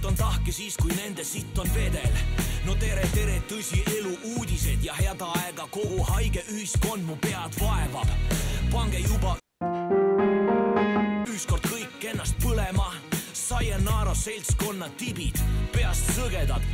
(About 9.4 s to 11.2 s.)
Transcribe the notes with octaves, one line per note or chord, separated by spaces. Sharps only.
F3 F4
G3 G4
G#3 G#4
A#3 A#4
G#3 G#4
G#3 G#4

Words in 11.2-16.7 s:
ükskord kõik ennast põlema. Sayonara seltskonna tibid, peast sõgedad,